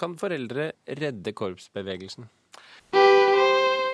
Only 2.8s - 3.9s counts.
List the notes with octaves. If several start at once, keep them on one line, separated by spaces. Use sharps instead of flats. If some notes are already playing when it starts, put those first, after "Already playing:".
G4 B4
C5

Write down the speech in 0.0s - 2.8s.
kan foreldre redde korpsbevegelsen?